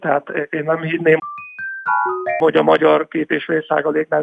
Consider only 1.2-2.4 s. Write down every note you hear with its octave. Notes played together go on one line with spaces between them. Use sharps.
D6
D#7
G6
G#5 A5 B5 C#6 F6 F#6
F#4 D#6
D#5 F5 A#6 C7 D7